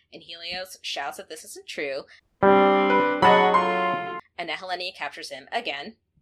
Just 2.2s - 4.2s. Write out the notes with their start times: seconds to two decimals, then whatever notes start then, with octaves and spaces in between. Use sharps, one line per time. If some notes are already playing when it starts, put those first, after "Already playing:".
2.43 G3 C4 D4
2.90 B4
3.22 F#3 G#4 D#5 F#5 A5 B5 C#6
3.54 F4 A4 C6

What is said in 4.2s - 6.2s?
and Nehelenia captures him again.